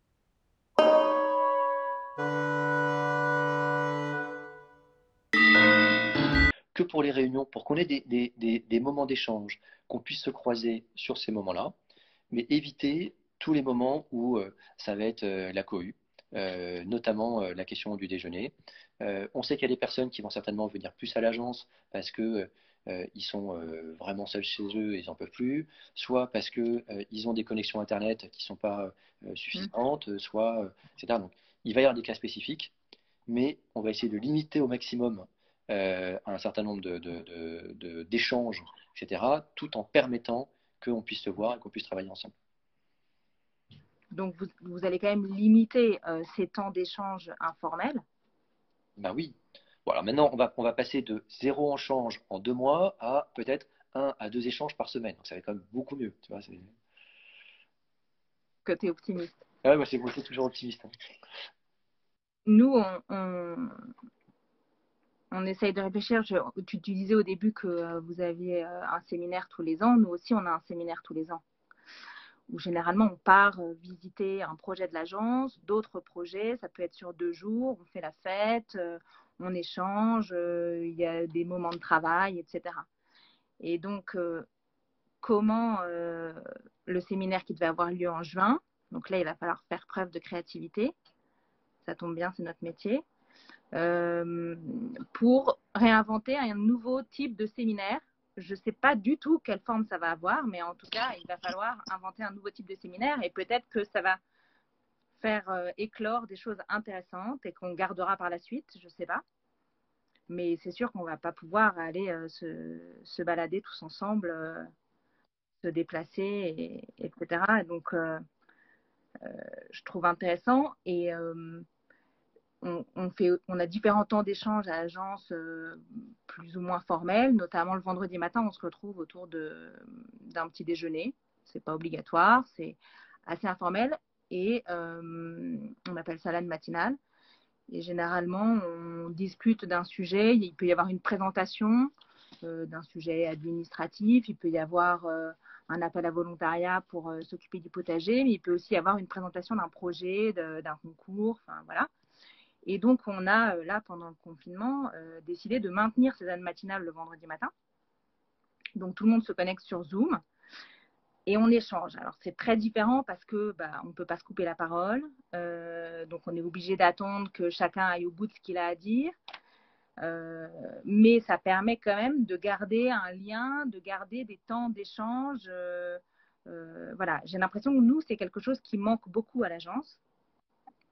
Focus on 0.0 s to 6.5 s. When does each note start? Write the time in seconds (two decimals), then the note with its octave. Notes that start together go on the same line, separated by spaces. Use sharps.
0.79 D#4 C#5 B5
2.18 D3 B4
5.33 A3 D#4 A4 D#6 A#6 B6
5.55 A#1 C5 F#6
6.15 D#2 D3 C#4 D4 E4
6.32 G#1 D2 C#4 G6 B6